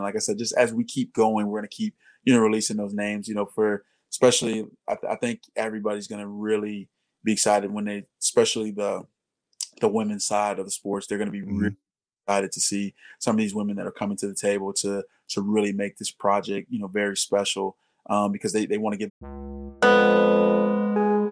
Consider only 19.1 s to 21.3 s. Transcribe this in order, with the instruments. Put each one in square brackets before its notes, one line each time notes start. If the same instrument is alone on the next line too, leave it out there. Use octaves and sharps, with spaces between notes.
[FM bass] C#2
[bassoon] F2 [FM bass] G#3 [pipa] B3
[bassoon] G#4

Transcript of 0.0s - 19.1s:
Like I said, just as we keep going, we're going to keep, you know, releasing those names, you know, for especially, I, th- I think everybody's going to really be excited when they, especially the, the women's side of the sports, they're going to be mm-hmm. really excited to see some of these women that are coming to the table to, to really make this project, you know, very special, um, because they, they want to get